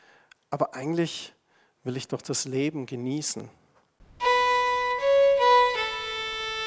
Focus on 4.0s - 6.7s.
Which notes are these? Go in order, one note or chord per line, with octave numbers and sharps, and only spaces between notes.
B4
C#5
B4
A4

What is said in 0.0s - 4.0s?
Aber eigentlich will ich doch das Leben genießen.